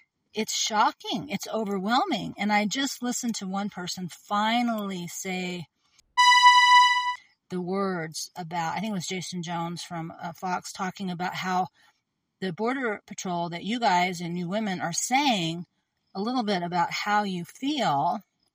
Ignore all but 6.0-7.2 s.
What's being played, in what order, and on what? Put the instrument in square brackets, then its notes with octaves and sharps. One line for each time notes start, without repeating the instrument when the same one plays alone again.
[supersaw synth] B5